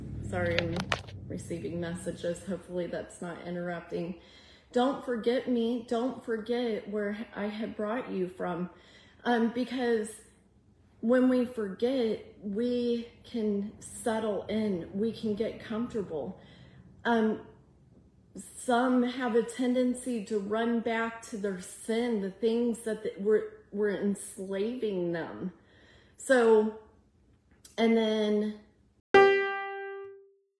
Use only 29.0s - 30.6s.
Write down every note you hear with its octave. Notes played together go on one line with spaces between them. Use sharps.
G4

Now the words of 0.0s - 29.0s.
Sorry, I'm receiving messages. Hopefully that's not interrupting. Don't forget me. Don't forget where I have brought you from. Um, because when we forget, we can settle in. We can get comfortable. Um, some have a tendency to run back to their sin, the things that were we're enslaving them. So, and then